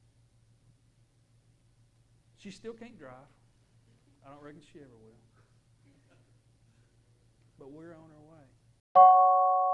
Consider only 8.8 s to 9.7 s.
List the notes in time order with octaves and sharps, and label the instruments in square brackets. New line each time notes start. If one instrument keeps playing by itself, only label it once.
[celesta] C#5 F#5 C#6